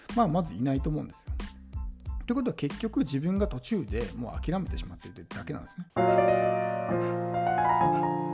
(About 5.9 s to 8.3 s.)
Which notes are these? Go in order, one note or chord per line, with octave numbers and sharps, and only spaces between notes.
A#2 F#3 F5
D#5
D5
D#5
D#5
A#2 F3
F5
F#5
G#5
B5
A#5
D3 F3 G#5
A#5